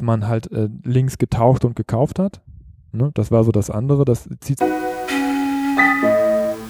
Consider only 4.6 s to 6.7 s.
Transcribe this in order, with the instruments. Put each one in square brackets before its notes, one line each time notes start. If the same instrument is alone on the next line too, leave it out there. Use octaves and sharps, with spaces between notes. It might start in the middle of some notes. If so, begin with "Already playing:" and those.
[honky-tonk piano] D#4 F#4 B4
[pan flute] C#4
[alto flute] G5 [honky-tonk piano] D#6 A6 B6
[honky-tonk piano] A2 [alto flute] D#5